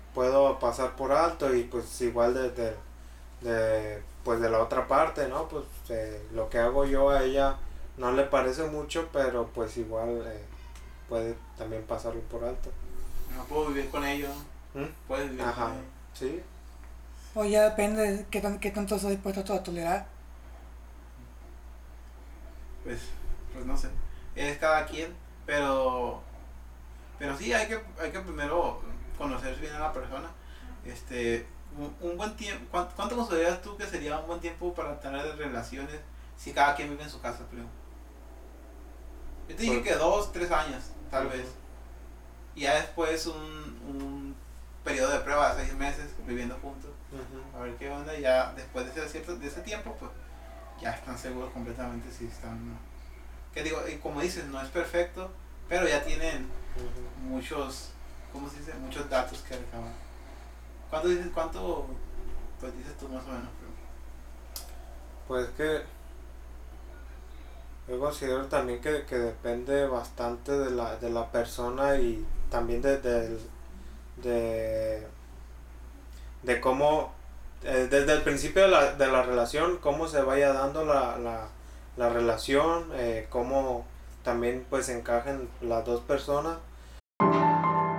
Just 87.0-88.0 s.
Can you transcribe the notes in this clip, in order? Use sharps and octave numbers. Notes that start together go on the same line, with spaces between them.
G2 E3 G3 C6
A5
C6